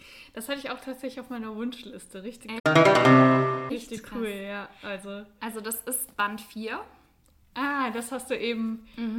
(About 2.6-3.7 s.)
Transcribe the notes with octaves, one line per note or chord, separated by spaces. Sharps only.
D#3
E3
G3
B2
C3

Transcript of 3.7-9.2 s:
richtig Krass. cool, ja. Also, Also das ist Band 4. ah, das hast du eben